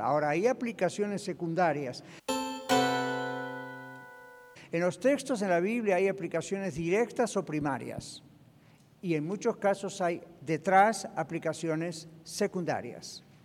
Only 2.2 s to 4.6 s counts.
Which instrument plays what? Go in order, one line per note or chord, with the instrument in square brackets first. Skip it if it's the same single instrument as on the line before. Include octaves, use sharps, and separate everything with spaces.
[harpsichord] C4 A4
[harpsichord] C3 C4 G4 [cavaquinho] A4 B4 F#5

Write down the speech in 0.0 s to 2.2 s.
Ahora, hay aplicaciones secundarias.